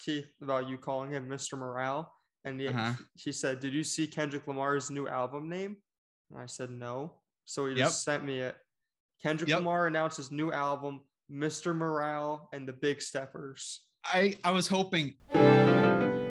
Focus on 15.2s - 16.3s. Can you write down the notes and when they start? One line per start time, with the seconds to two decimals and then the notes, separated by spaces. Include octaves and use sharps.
15.34 C3 E3 G3 D4 A4
15.67 F3
15.83 F3
16.01 B3